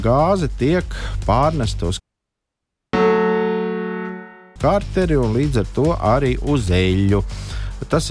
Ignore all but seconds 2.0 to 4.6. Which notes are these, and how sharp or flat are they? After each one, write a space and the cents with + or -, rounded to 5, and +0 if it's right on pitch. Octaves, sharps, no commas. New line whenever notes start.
F#3 -10 A3 +5